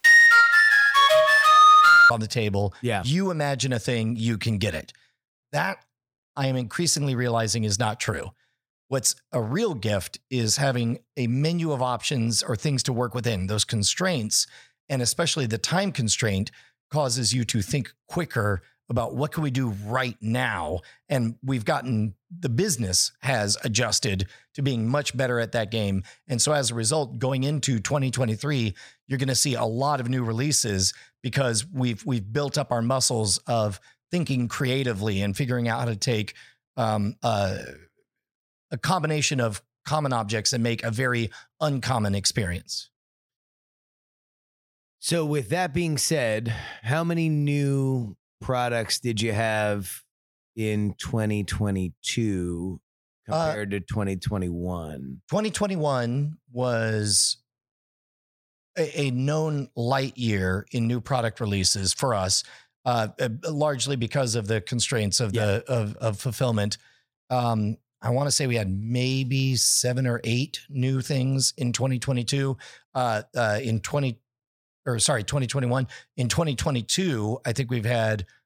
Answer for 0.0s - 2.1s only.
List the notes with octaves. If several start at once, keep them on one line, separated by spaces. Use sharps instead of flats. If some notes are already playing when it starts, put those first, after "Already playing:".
A#6
F6
A6
G#6
C#6
D#5
A6
D#6
F6